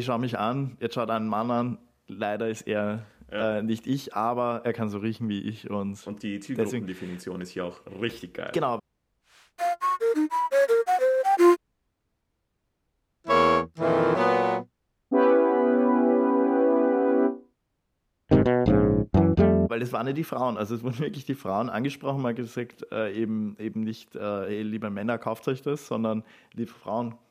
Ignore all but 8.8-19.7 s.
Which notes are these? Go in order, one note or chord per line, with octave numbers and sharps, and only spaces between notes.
F5
C#6
A#4
D#4
B5
C#5
A#4
F#5
C5
G5
F4
E2 E3 A#3 E4 C#5
F2 A#2 D#3 E3
A#2 F#3 B3
B3 C#4 E4 G4 B4
F#1 G#2 C3 D#3
B2
A#1 G#2 C#3
F#2 E3
F2 G3 A3